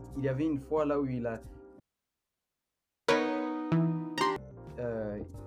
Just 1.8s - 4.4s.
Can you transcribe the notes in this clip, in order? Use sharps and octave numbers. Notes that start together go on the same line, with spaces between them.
B3 D#4 A#4 B4 C#5
E3
D4 G4 A#5 C6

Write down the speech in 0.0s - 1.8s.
il y avait une fois là où il a,